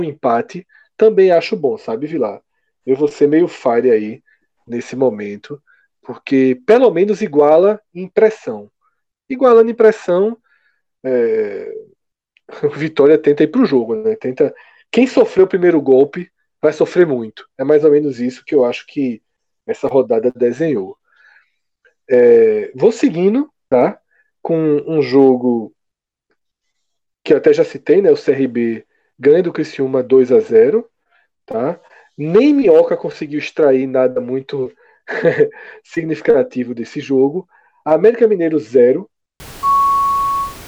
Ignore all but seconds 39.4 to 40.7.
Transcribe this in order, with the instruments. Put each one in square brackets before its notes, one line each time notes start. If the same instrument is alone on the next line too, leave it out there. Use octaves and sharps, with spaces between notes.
[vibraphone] C#6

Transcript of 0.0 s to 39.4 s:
o um empate, também acho bom, sabe, Vilar? Eu vou ser meio fire aí nesse momento, porque pelo menos iguala impressão. Igualando impressão, é... Vitória tenta ir para o jogo, né? Tenta. Quem sofreu o primeiro golpe vai sofrer muito. É mais ou menos isso que eu acho que essa rodada desenhou. É... Vou seguindo, tá? Com um jogo que eu até já citei, né? O CRB ganha do Criciúma 2 a 0 tá? Nem Minhoca conseguiu extrair nada muito significativo desse jogo. América Mineiro 0,